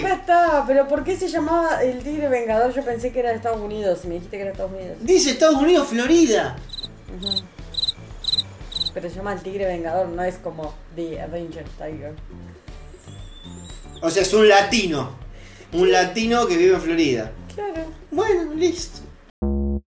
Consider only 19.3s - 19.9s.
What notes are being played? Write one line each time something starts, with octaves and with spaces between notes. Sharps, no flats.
C#2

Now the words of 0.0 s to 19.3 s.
Acá está, pero ¿por qué se llamaba el tigre vengador? Yo pensé que era de Estados Unidos, y me dijiste que era de Estados Unidos. Dice Estados Unidos, Florida. Pero se llama el tigre vengador, no es como The Avenger Tiger. O sea, es un latino. Un latino que vive en Florida. Claro. Bueno, listo.